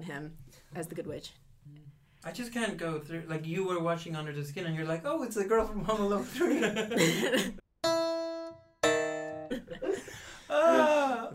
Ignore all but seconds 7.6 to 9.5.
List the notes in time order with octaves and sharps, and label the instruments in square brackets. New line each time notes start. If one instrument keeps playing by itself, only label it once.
[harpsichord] E4
[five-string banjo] D#3 E5 [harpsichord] A5